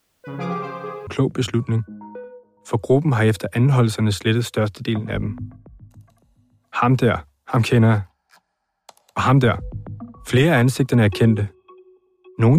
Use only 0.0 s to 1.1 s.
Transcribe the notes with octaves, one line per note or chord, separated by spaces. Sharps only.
C#3 B4
F3 G#4 F5 D6 D#6
G4
C5
G#4